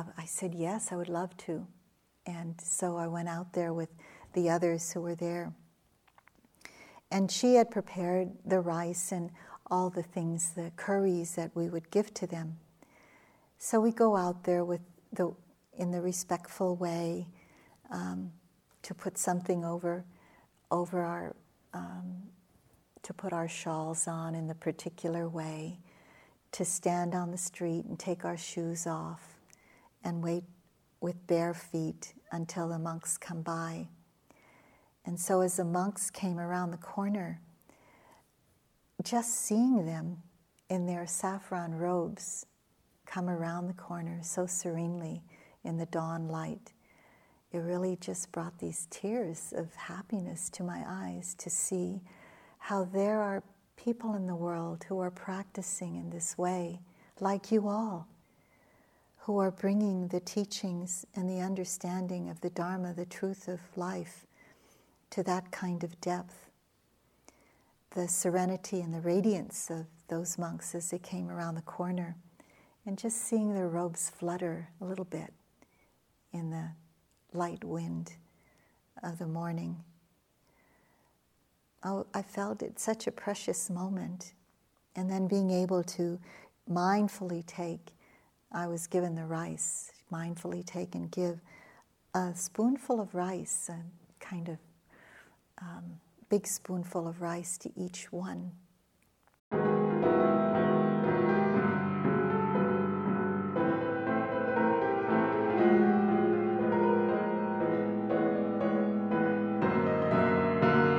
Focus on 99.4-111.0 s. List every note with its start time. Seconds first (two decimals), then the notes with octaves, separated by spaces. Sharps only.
99.51 G#2 D#3 F#3 B3 G#4
99.65 G#4
99.90 F4
100.02 G#2 D#3 F#3 B3 E4
100.20 E4
100.53 G#2 D#3 F#3 B3
101.03 G#2 D#3 F#3 B3 F4
101.29 G4
101.54 G2 D3 F#3
102.04 G2 D3 F#3 G#4
102.30 A4
102.54 G2 D3 F#3 B4
103.06 G2 D3 F#3
103.56 A2 E3 A3 C4 B4
103.81 B4
104.06 A2 E3 A3 C4 C5
104.32 B4
104.48 B4
104.56 A2 E3 A3 C4 A#4
104.82 G4
105.07 A2 E3 A3 C4 A4
105.32 G#4
105.50 F4
105.57 A2 F3 G#3 F#4
105.75 F#4
105.83 G4
106.08 A2 F3 G#3 F4
106.33 F4
106.59 A2 F3 G#3 B4
106.72 A#4
106.83 B4
107.08 A2 F3 G#3 C5
107.60 A2 E3 G#3 B3
108.10 A2 E3 G#3 B3 C#5
108.35 D5
108.60 A2 E3 G#3 B3 C#5
109.11 A2 E3 G#3 B3 B4
109.61 F#2 D3 F#3 A#3 C5
109.86 D#5
110.02 D#5
110.11 F#2 D3 F#3 A#3 E5
110.37 E5
110.62 F#2 D3 F#3 A#3 F5